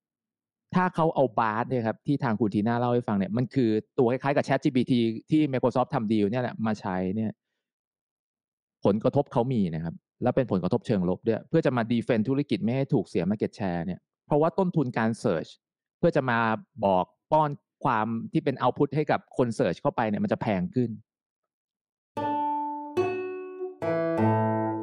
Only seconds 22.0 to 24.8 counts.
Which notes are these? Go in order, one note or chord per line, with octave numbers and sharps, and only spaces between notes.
D4
F#4
E3
A2